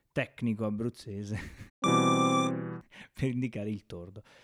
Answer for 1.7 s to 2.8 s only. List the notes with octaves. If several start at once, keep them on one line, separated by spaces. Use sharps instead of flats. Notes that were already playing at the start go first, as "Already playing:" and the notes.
B2 E3 G3 C4 D6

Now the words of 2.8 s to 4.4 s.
per indicare il tordo.